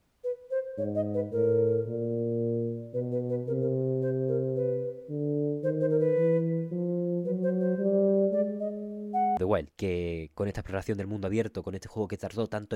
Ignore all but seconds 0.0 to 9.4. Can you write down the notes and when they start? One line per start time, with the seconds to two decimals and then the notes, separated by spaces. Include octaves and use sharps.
0.24 B4
0.51 C5
0.78 G#2 C#5
0.95 D#5
1.14 B4
1.32 A2 A#4
1.86 A#2
2.93 B2 B4
3.12 B4
3.29 B4
3.47 C3 A#4
3.61 A#4
4.02 C5
4.28 A#4
4.56 B4
5.09 D3
5.63 D#3 C5
5.81 C5
5.90 A#4
6.00 B4
6.17 E3
6.71 F3
7.25 F#3 B4
7.43 C5
7.61 C5
7.78 G3
8.32 G#3 D5
8.60 D#5
9.13 F#5